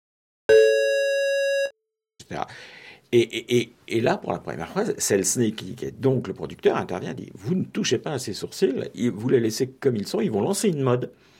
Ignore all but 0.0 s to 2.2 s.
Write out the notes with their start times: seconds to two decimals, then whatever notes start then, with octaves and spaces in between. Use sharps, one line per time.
0.49 A4 C#5